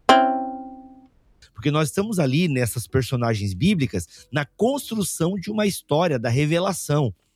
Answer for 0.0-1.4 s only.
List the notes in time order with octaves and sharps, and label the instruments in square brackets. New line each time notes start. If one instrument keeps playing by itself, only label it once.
[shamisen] C4 C#4 E4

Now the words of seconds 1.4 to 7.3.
Porque nós estamos ali nessas personagens bíblicas na construção de uma história da revelação.